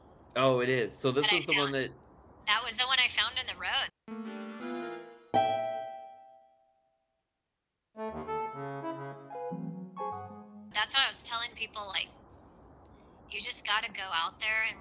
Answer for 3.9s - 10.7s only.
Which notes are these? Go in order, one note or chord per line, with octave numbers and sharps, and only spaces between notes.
A3 A#3
G3 D4
E3 B3 F4
A#4
E5 G5
A3
D#2
A4
C#3
E4
C#3
B4 F5 G#5
E3 F#3 A3 C4
F#3
G#4 C5 G#5 A5 C#6
G2 F#5 D#6
G#3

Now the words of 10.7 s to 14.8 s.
That's why I was telling people like you just got to go out there and